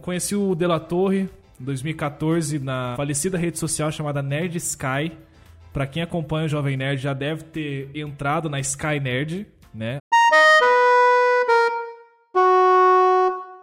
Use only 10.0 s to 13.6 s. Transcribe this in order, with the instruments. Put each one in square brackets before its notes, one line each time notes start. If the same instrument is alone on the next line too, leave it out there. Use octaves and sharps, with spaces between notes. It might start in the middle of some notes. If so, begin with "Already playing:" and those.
[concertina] A#5
D#5
B4
A#4
[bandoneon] F#4